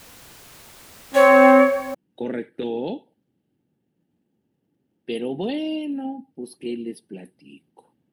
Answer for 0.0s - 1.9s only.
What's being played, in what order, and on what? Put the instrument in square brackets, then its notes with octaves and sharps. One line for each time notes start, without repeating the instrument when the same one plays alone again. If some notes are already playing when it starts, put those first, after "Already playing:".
[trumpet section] C4 [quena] C#5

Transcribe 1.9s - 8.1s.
¿correcto? Pero bueno, pues que les platico,